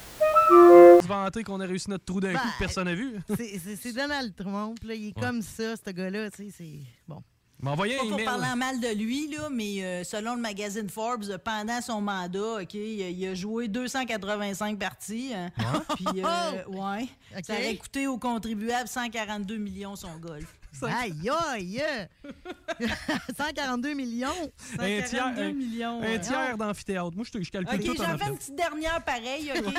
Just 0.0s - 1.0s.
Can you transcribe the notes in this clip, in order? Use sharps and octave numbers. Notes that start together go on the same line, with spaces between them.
D#5
E6
F4 D6
C5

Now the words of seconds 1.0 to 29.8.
se vanter qu'on a réussi notre trou d'un Ben, coup que personne n'a vu. C'est- Donald Trump, là. Il est Ouais. comme ça, ce gars-là, tu sais, c'est... Bon. Pas un pour email. parler en mal de lui, là, mais euh, selon le magazine Forbes, euh, pendant son mandat, OK, il a, il a joué 285 parties. hein. Puis, euh, ouais. OK. Ça aurait coûté aux contribuables 142 millions son golf. Aïe, aïe! 142 millions! Un tiers, 142 un, millions, un ouais. tiers d'amphithéâtre. Moi, je, je calcule OK, tout en j'en fais une petite dernière pareille, OK?